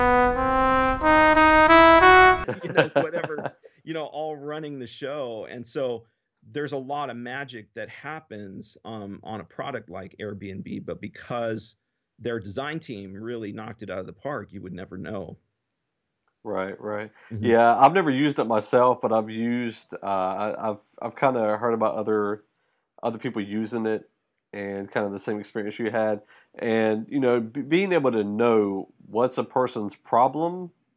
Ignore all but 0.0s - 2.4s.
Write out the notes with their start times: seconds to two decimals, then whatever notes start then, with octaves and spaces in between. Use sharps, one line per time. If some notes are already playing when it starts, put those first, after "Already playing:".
Already playing: B3
0.37 C4
1.03 D#4
1.36 D#4
1.69 E4
2.01 F#4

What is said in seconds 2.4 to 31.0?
you know whatever you know all running the show. And so there's a lot of magic that happens um, on a product like airbnb but because their design team really knocked it out of the park you would never know. Right right. Mm-hmm. yeah i've never used it myself but i've used uh, I, i've i've kind of heard about other other people using it and kind of the same experience you had. And you know b- being able to know what's a person's problem